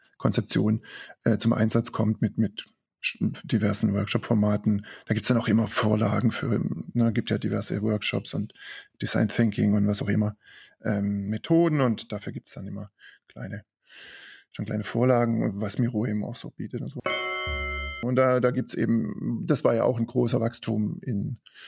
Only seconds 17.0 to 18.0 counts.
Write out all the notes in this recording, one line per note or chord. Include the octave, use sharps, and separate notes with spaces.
F#4 C#5 D#5 E6 C7 G7
C#2